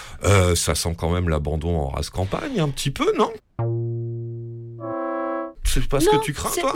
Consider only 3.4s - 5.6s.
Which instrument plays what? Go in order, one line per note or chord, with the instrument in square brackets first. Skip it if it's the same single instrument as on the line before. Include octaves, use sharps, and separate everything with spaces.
[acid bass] A#2
[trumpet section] C4 E4 C#5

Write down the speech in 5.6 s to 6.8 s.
C'est pas ce que tu crains toi?